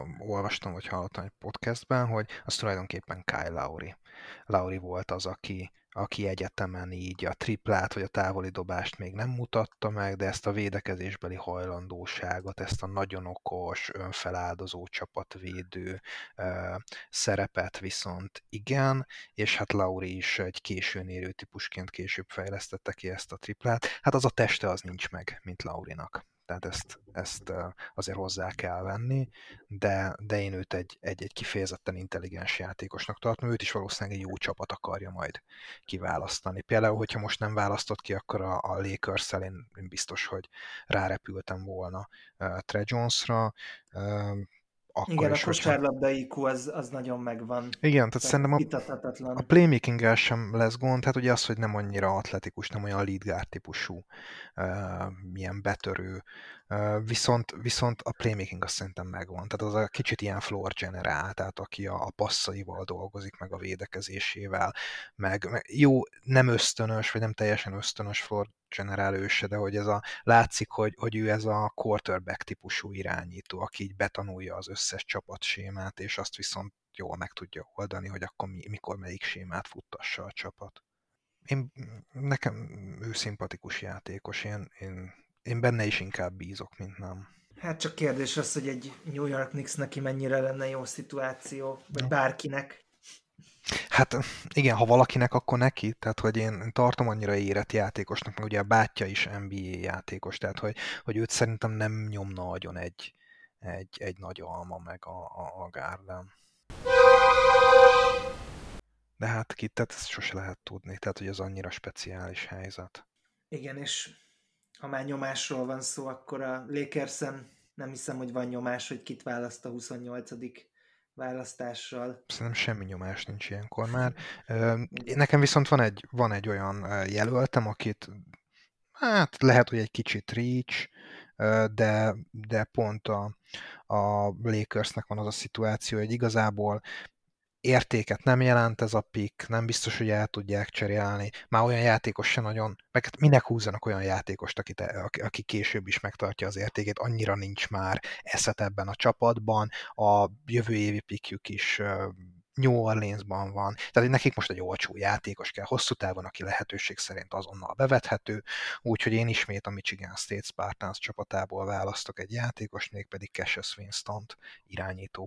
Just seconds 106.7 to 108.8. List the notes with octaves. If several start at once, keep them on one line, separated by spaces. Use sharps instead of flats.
B4 C5 G5 D#6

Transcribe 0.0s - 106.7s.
olvastam, vagy hallottam egy podcastben, hogy az tulajdonképpen Kyle Lauri. Lauri volt az, aki, aki egyetemen így a triplát vagy a távoli dobást még nem mutatta meg, de ezt a védekezésbeli hajlandóságot, ezt a nagyon okos, önfeláldozó csapatvédő uh, szerepet viszont igen, és hát Lauri is egy későn érő típusként később fejlesztette ki ezt a triplát. Hát az a teste az nincs meg, mint Laurinak tehát ezt, ezt azért hozzá kell venni, de, de én őt egy, egy, egy kifejezetten intelligens játékosnak tartom, őt is valószínűleg egy jó csapat akarja majd kiválasztani. Például, hogyha most nem választott ki, akkor a, a lakers én, biztos, hogy rárepültem volna uh, Tre Jonesra, uh, akkor Igen, is, a kosárlabda IQ az, az nagyon megvan. Igen, tehát szerintem a, a playmaking sem lesz gond, tehát ugye az, hogy nem annyira atletikus, nem olyan lead típusú, uh, milyen betörő, viszont, viszont a playmaking azt szerintem megvan. Tehát az a kicsit ilyen floor generál, tehát aki a, a passzaival dolgozik, meg a védekezésével, meg, meg jó, nem ösztönös, vagy nem teljesen ösztönös floor generál őse, de hogy ez a, látszik, hogy, hogy ő ez a quarterback típusú irányító, aki így betanulja az összes csapatsémát, és azt viszont jól meg tudja oldani, hogy akkor mi, mikor melyik sémát futtassa a csapat. Én, nekem ő szimpatikus játékos, én, én, én benne is inkább bízok, mint nem. Hát csak kérdés az, hogy egy New York Knicks neki mennyire lenne jó szituáció, vagy bárkinek. Hát igen, ha valakinek, akkor neki. Tehát, hogy én tartom annyira érett játékosnak, meg ugye a bátyja is NBA játékos, tehát, hogy, hogy őt szerintem nem nyomna agyon egy, egy, egy nagy alma meg a, a, a gárdán.